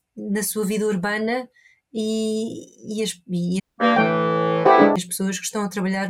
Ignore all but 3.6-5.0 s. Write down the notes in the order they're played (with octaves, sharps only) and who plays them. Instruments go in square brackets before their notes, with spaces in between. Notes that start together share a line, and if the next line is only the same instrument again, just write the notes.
[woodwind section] G2 A#3
[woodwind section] A2 E3 [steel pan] A3 G5
[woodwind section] A3 B3 E4 [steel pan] G4 C5
[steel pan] G#3 D4 G#4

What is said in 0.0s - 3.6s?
na sua vida urbana e, e, as, e,